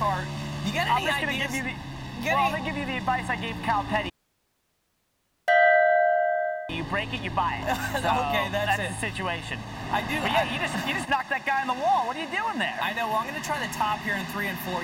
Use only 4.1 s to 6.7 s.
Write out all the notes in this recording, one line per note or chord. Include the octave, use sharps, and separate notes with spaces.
D#5 F5 G6 B6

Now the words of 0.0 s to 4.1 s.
car. You got any I'm just ideas? Give you the, well, I'm going to give you the advice I gave Cal Petty.